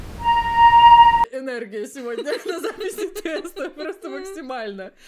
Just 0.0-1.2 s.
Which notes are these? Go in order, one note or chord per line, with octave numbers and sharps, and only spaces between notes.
A#5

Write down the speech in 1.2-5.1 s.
энергия сегодня на записи теста, просто максимально.